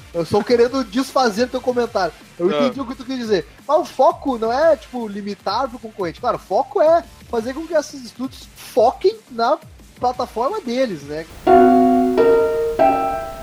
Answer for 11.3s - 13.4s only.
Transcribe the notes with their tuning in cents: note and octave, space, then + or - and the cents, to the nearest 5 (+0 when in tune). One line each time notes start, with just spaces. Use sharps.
C4 -40 F#4 +0 F5 -15
A#4 -25 D#5 +0
E5 +0 G5 +0